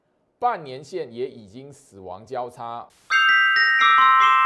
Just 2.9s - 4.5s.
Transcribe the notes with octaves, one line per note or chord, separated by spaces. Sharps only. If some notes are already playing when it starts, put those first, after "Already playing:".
D#6 E6 G6 C7 C#7 F7
B6
A#6
D6 E6 C7 D7
C6 E6
C6 D6 C7 E7 G7